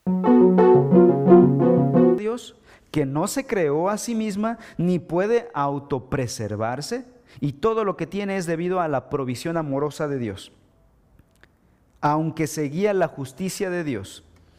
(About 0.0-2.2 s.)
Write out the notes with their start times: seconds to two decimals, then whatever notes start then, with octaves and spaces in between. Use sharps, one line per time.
0.07 F#3
0.24 B3 F#4 A4
0.41 F#3
0.58 B3 F#4 A4
0.75 C#3
0.91 F#3 B3 F4
1.09 C#3
1.26 F#3 B3 F4
1.43 C#3
1.59 F3 B3 F#4
1.77 C#3
1.94 F3 B3 F#4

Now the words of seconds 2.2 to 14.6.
Dios que no se creó a sí misma ni puede autopreservarse y todo lo que tiene es debido a la provisión amorosa de Dios. Aunque seguía la justicia de Dios,